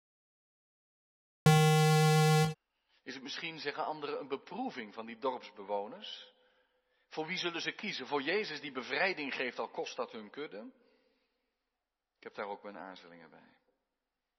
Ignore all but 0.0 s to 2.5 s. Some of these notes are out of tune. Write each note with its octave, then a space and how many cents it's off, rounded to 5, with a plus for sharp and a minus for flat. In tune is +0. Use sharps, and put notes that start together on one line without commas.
D#3 -5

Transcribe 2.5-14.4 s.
Is het misschien, zeggen anderen, een beproeving van die dorpsbewoners? Voor wie zullen ze kiezen? Voor Jezus die bevrijding geeft, al kost dat hun kudde? Ik heb daar ook mijn aarzelingen bij.